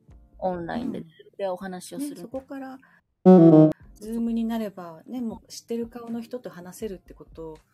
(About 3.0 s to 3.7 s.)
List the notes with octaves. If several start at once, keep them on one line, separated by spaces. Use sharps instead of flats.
F#3
E3
D#3